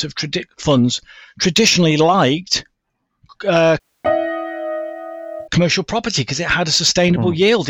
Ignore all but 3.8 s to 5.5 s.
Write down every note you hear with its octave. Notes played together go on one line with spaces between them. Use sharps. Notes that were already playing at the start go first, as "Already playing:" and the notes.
E4 D#5 F#5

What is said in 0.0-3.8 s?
have tradi- funds traditionally liked uh,